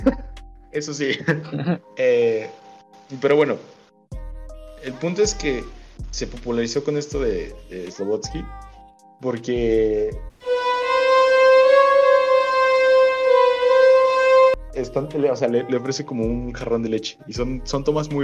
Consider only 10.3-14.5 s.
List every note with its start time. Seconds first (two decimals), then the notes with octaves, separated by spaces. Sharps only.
10.46 B4
10.86 C5
11.66 C#5
12.06 C5
13.26 B4
13.65 C5
14.05 C5